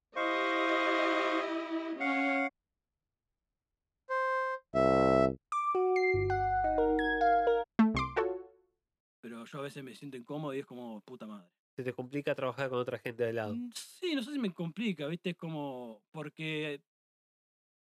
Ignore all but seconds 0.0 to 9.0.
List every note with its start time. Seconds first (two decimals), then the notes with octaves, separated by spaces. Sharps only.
0.16 E4 G4 C5 D#5 F5 C#6
2.00 C#4 F5 F#5
4.10 C5
4.74 C2 E5
5.52 D6
5.75 F#4
5.96 C7
6.14 G1
6.30 F#5
6.64 D#4
6.78 A#4
6.99 G#6
7.21 F5
7.47 A#4
7.79 A3
7.94 C2 C6 D6
8.16 F4 F#4 A4 C#5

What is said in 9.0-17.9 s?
pero yo a veces me siento incómodo y es como puta madre. Se te complica trabajar con otra gente de lado. Mm, Sí, no sé si me complica, ¿viste? Es como. Porque.